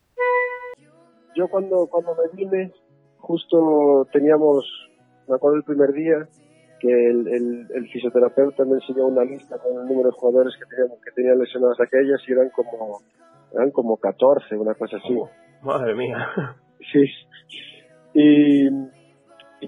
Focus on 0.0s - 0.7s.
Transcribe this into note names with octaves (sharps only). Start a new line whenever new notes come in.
B4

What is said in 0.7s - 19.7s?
Yo cuando, cuando me vine, justo teníamos me acuerdo el primer día que el, el, el, fisioterapeuta me enseñó una lista con el número de jugadores que tenían, que tenían lesionadas aquellas y eran como, eran como 14, una cosa así. Madre mía. Sí. Y, y